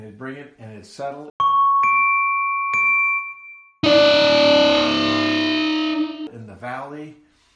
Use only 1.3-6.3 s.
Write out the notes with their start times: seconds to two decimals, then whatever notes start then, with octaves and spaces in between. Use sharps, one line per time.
1.40 C#6
1.83 D7
2.74 D7
3.84 D#4 D5